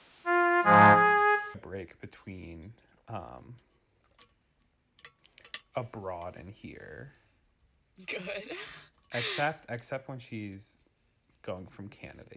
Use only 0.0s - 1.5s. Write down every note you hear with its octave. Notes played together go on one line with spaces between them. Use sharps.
F4
G#2 F3 G#3 G#4